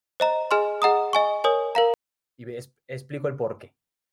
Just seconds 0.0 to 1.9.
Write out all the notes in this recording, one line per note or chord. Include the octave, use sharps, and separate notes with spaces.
C5 D#5 A#5
G#4 D#5 G#5 C6 F6
G#4 D#5 F#5 A#5 D#6
D#5 G#5 C#6
A#4 C#5 G#5 D#6
A#4 F5 A#5